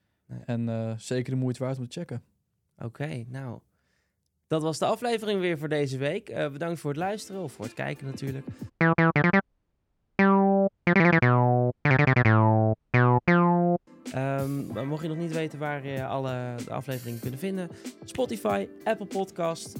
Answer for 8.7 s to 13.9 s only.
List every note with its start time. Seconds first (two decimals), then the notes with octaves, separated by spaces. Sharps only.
8.81 E3
8.98 E3
9.16 D3
9.24 F3
9.33 G3
10.19 G3
10.87 F3
10.96 G3
11.00 E3
11.05 F3
11.12 E3
11.22 B2
11.85 D3
11.90 C3
11.99 D3
12.07 C3
12.16 B2
12.25 A2
12.94 B2
13.28 F3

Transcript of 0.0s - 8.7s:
Nee. En eh, zeker de moeite waard om te checken. Oké, nou. Dat was de aflevering weer voor deze week. Eh, bedankt voor het luisteren of voor het kijken natuurlijk.